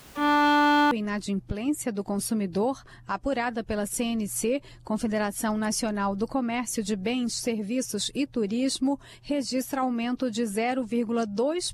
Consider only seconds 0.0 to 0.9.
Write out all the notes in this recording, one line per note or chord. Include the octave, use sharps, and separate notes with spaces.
D4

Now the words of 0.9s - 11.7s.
e inadimplência do consumidor, apurada pela CNC, Confederação Nacional do Comércio de Bens, Serviços e Turismo, registra aumento de 0,2